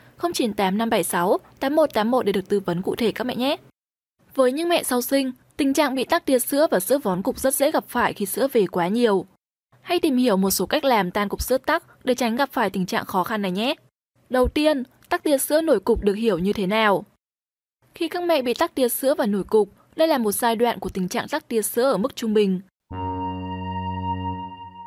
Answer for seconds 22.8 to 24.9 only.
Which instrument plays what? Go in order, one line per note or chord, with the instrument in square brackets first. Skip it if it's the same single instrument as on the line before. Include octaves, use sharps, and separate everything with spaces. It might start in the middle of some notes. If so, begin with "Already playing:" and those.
[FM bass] F#2 [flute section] A#5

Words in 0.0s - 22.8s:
098 576 8181 để được tư vấn cụ thể các mẹ nhé. Với những mẹ sau sinh, tình trạng bị tắc tia sữa và sữa vón cục rất dễ gặp phải khi sữa về quá nhiều. Hãy tìm hiểu một số cách làm tan cục sữa tắc để tránh gặp phải tình trạng khó khăn này nhé. Đầu tiên, tắc tia sữa nổi cục được hiểu như thế nào? Khi các mẹ bị tắc tia sữa và nổi cục, đây là một giai đoạn của tình trạng tắc tia sữa ở mức trung bình.